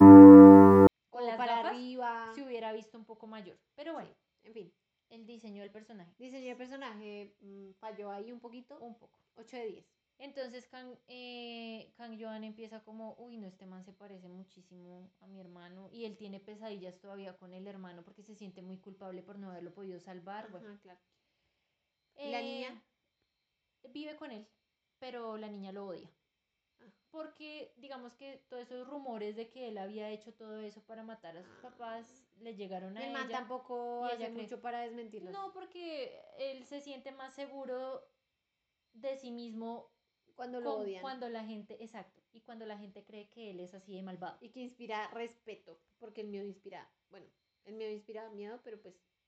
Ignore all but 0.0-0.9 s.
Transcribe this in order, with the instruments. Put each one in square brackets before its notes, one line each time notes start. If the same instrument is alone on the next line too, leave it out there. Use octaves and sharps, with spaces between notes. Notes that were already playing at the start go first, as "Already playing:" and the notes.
Already playing: [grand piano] G2